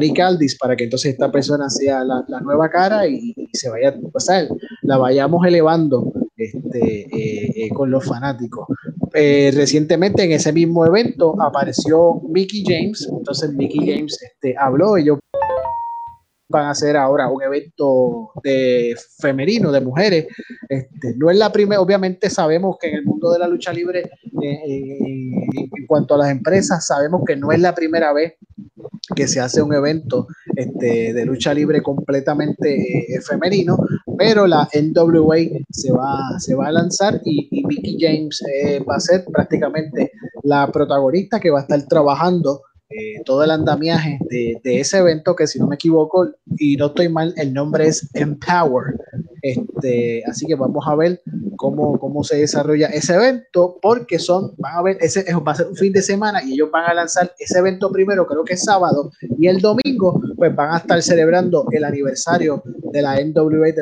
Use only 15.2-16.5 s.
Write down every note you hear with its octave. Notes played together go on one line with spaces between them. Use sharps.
C#5
A5
C5
E5
A#5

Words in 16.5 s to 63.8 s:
van a hacer ahora un evento de femenino, de mujeres, este, no es la primera, obviamente sabemos que en el mundo de la lucha libre, en cuanto a las empresas, sabemos que no es la primera vez que se hace un evento este, de lucha libre completamente femenino, pero la NWA se va, se va a lanzar y, Mickey James va a ser prácticamente la protagonista que va a estar trabajando eh, todo el andamiaje de, ese evento, que si no me equivoco y no estoy mal, el nombre es Empower. Este, así que vamos a ver cómo, cómo se desarrolla ese evento, porque son, van a ver, ese va a ser un fin de semana y ellos van a lanzar ese evento primero, creo que es sábado, y el domingo, pues van a estar celebrando el aniversario de la NWA, de